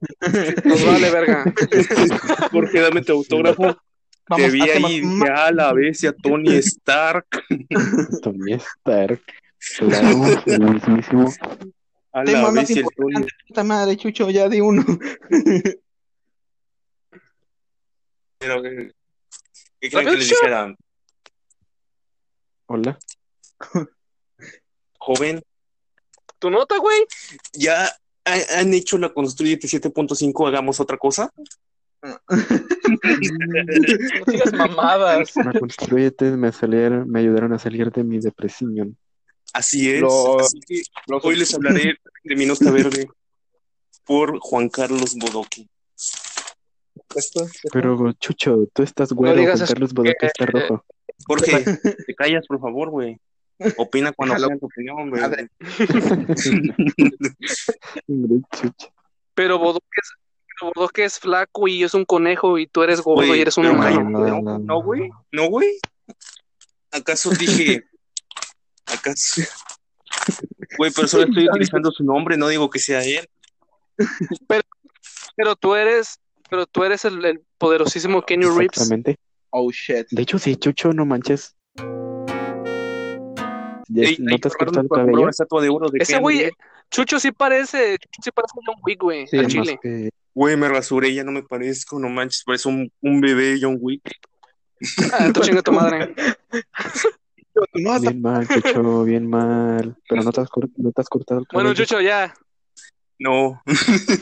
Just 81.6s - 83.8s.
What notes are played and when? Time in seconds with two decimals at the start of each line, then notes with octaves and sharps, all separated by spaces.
81.78 A#2 C4
82.28 G3 A#3 C#4 F#4
82.65 A#4
83.37 A3 B3 D#4 F5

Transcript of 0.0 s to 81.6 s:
Nos vale verga. Jorge, dame tu autógrafo. Te Vamos vi a temas ahí más- ya a la vez a Tony Stark. Tony Stark. Claro, el mismísimo. A Tema la más vez el Tony. puta madre, Chucho, ya di uno. Pero, eh, ¿Qué creen que les Chucho. dijera? Hola. Joven, ¿Tu nota, güey? ¿ya ha- han hecho la Construyete 7.5? ¿Hagamos otra cosa? No mamadas. La construyete me salieron, me ayudaron a salir de mi depresión. Así es. Lo- Así que hoy les hablaré de mi nota verde por Juan Carlos Bodoque. Pero, Chucho, tú estás güero, Juan Carlos Bodoque está rojo. Jorge, te callas, por favor, güey. Opina cuando sea tu opinión, güey. Pero Bodoque es, pero Bodoque es flaco y es un conejo y tú eres gordo Güey, y eres un pero humano. No, no, No, güey. No, güey. ¿Acaso dije? ¿Acaso? Güey, pero solo estoy utilizando su nombre, no digo que sea él. Pero tú eres, pero tú eres el, el poderosísimo Kenny Reeves. Exactamente. Oh, shit. De hecho, sí, Chucho, no manches.